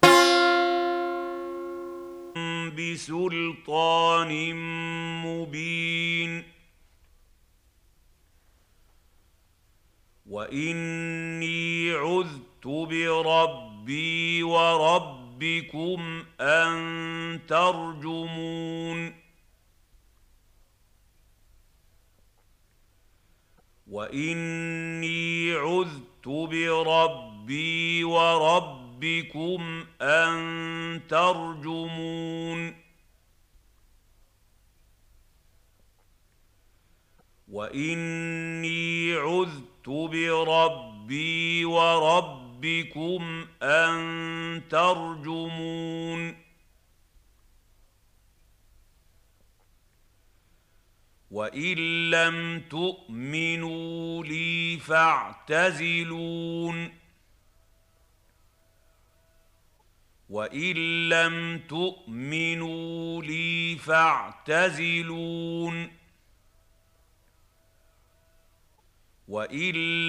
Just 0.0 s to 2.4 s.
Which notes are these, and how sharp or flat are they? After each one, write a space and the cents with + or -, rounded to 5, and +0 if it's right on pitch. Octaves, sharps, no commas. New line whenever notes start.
C#4 -40 F4 +0